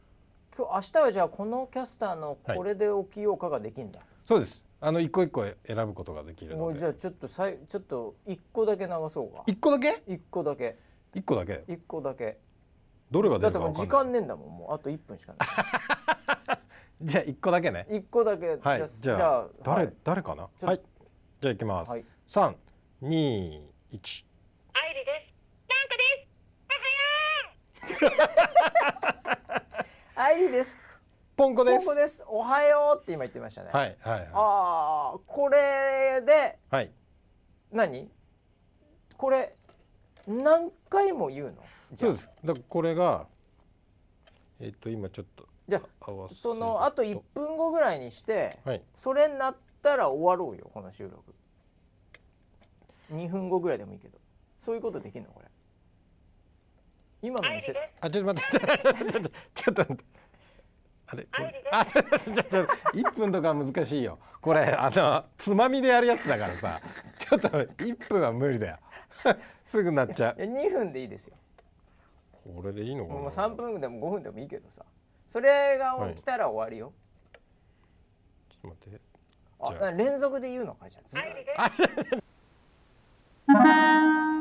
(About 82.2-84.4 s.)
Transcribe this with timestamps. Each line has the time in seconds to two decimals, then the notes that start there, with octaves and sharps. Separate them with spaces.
83.49 C#4
83.54 G#3
83.59 B3
83.64 D#4